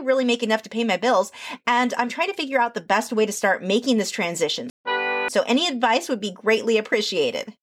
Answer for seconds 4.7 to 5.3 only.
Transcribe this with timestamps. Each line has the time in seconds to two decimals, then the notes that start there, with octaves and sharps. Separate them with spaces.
4.86 D3 G3 B3 G4 B4